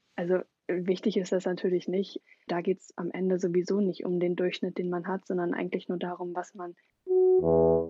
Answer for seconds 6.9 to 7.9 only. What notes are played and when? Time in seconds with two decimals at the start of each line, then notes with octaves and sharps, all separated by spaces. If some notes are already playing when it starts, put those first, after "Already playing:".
7.09 F#4
7.41 E2